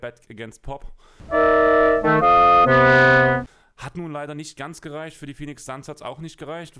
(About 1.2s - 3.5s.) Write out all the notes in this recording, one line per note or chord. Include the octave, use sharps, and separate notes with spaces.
D#4 A#4 D5 E5
D#3 A3
F2 F5 D#6
C3 B3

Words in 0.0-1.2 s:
bet against Pop.